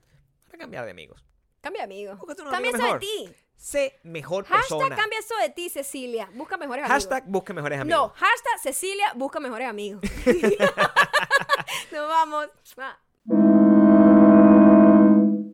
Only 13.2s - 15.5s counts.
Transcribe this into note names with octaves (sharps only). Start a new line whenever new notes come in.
E3 G#3 A3 C4 D#4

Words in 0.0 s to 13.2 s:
para cambiar de amigos. Cambia amigo. Búscate un Cambia eso de ti. Sé mejor Hashtag persona. cambia eso de ti, Cecilia. Busca mejores amigos. Hashtag busque mejores amigos. No, hashtag Cecilia busca mejores amigos. Nos vamos. Ah.